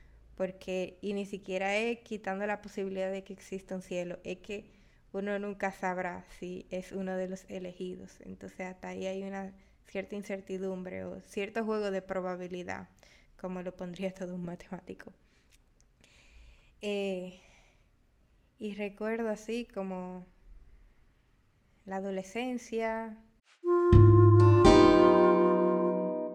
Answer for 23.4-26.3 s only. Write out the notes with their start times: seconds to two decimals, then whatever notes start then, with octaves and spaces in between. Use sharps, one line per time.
23.65 F4
23.92 G#2 E4
24.40 D4
24.65 F3 F#3 B3 D#4 G4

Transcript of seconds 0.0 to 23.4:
Porque, y ni siquiera es quitando la posibilidad de que exista un cielo, es que uno nunca sabrá si es uno de los elegidos. Entonces hasta ahí hay una cierta incertidumbre o cierto juego de probabilidad, como lo pondría todo un matemático. Eh, y recuerdo así como la adolescencia,